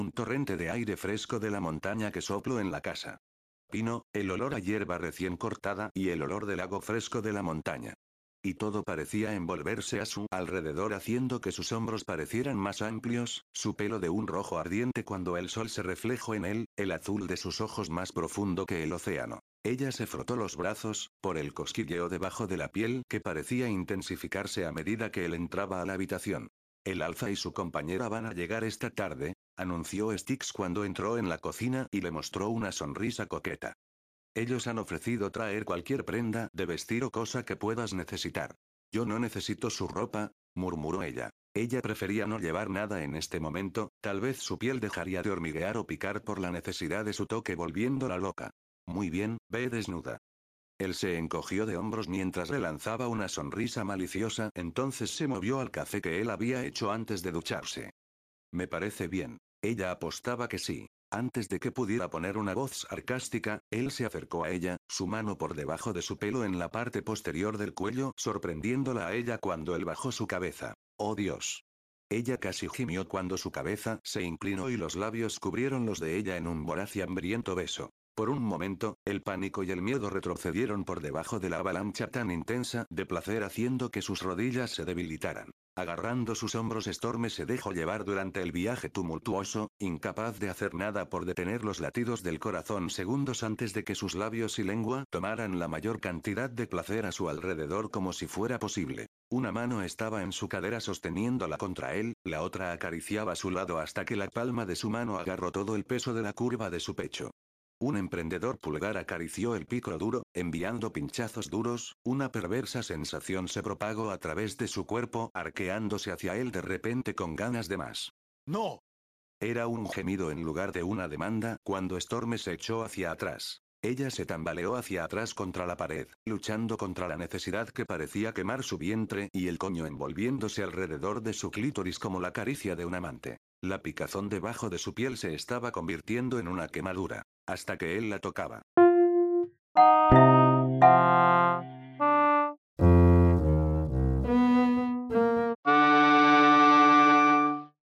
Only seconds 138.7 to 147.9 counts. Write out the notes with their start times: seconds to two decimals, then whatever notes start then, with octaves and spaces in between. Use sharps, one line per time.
138.77 F4
139.77 D#4 F#5
140.12 C3 E4 E5
140.82 F3 E5 F#5 G#5
142.00 D4
142.80 F2
143.43 D#2
143.92 C2
144.28 B3
145.12 A#3
145.67 D3 F#5 D6